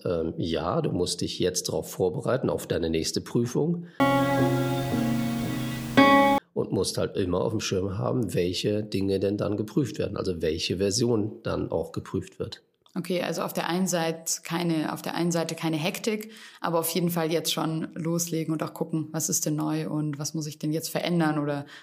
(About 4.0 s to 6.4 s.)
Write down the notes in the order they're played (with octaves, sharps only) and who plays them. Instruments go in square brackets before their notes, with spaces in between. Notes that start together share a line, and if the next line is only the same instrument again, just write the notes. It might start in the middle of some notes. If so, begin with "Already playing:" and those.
Already playing: [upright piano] C3 F3 C4 F4 [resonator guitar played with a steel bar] C#4
[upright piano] C3 F3 C4 F4
C3 D#3 A#3
C3 D#3 A#3
[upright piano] G#3 C4 D#4 [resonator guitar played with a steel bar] C#4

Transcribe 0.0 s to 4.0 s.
Ähm, ja, du musst dich jetzt darauf vorbereiten, auf deine nächste Prüfung